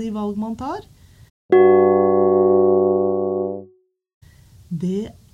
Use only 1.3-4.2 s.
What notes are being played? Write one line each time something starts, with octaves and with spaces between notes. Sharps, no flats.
G2 F#4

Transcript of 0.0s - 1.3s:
de valg man tar,